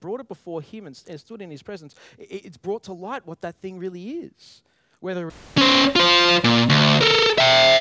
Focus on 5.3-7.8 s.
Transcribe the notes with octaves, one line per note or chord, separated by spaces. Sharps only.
C#4 C5
F4 C5
A#2
D2
A4 A#4
E5 G5